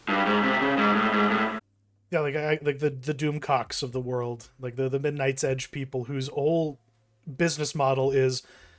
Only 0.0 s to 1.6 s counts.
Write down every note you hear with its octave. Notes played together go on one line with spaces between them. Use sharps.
G2
G#2
C3
C#3
G#2
A2
G#2
A2